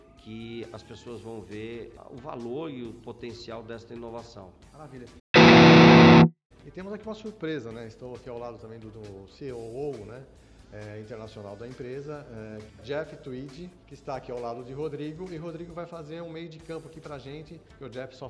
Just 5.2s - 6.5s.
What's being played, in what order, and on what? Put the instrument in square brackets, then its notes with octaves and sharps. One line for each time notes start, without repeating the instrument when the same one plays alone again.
[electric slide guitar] E3 A#3 E4 F#4 B4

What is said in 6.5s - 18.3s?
E temos aqui uma surpresa, né? Estou aqui ao lado também do, do COO, né? É, internacional da empresa, é, Jeff Tweed, que está aqui ao lado de Rodrigo, e Rodrigo vai fazer um meio de campo aqui para a gente, que o Jeff só